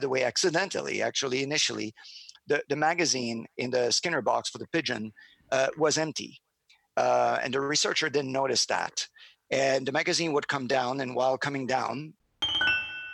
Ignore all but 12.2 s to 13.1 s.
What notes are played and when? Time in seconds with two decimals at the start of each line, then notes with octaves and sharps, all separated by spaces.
12.42 G7
12.49 F#7
12.55 G7
12.61 F#6
12.67 E7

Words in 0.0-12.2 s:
the way accidentally actually initially the, the magazine in the skinner box for the pigeon uh, was empty. Uh, and the researcher didn't notice that. And the magazine would come down and while coming down